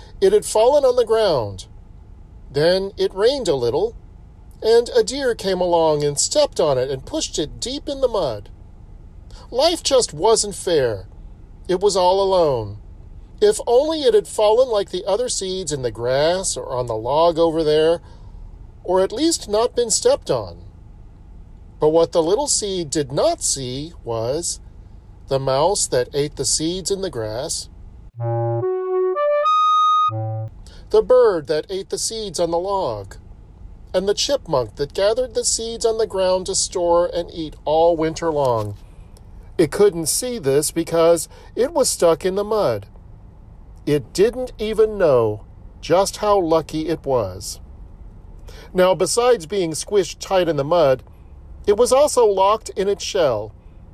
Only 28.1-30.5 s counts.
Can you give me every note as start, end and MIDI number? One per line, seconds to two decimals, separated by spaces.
28.16 28.61 46
28.61 29.10 66
29.15 29.41 74
29.44 30.09 87
30.10 30.45 45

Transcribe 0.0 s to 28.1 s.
it had fallen on the ground. Then it rained a little, and a deer came along and stepped on it and pushed it deep in the mud. Life just wasn't fair. It was all alone. If only it had fallen like the other seeds in the grass or on the log over there, or at least not been stepped on. But what the little seed did not see was the mouse that ate the seeds in the grass,